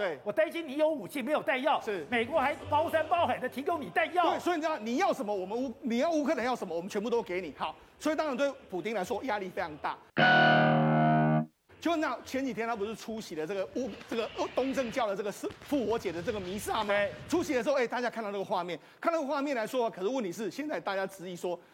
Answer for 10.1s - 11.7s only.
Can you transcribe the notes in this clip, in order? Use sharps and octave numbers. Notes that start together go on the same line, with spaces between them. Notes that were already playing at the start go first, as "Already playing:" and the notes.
D#2 F#5